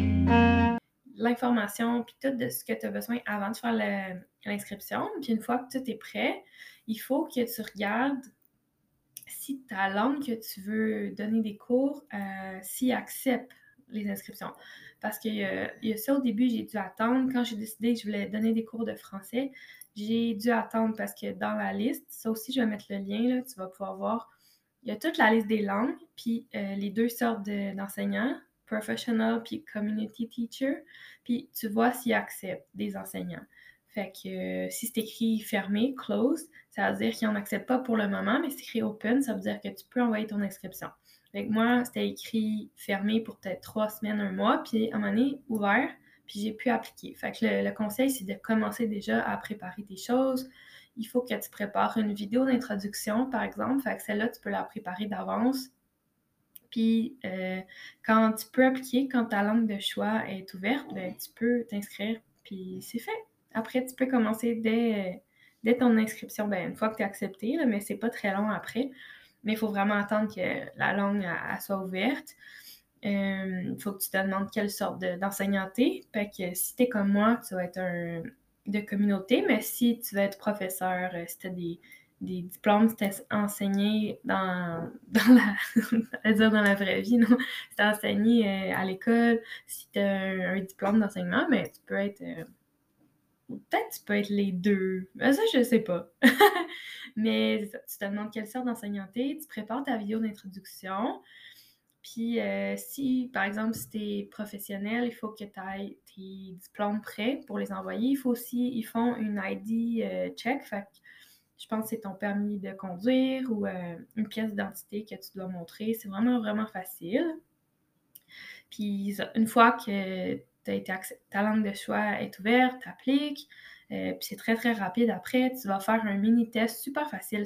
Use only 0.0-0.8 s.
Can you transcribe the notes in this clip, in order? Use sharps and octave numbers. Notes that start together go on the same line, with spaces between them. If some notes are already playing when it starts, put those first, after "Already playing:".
Already playing: F2 F3 G#3 C4
A#3